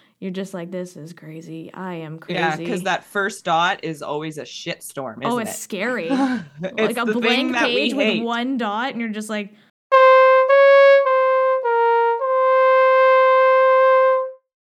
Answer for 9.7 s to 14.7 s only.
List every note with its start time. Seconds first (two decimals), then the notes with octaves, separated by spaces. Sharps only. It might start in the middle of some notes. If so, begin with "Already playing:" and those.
9.92 C5
10.49 C#5
11.06 C5
11.64 A#4
12.21 C5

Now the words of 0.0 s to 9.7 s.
you're just like, this is crazy. I am crazy. Yeah, because that first dot is always a shitstorm. oh, it's it? scary. it's like a blank page with one dot, and you're just like,